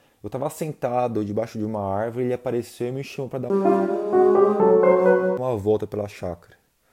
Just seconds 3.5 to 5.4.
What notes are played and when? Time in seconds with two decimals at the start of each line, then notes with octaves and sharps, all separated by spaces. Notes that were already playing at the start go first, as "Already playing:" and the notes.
Already playing: G3
3.65 F4
3.89 G#3
4.12 F#4
4.35 G4
4.59 F#3 A4
4.83 C5
5.06 B4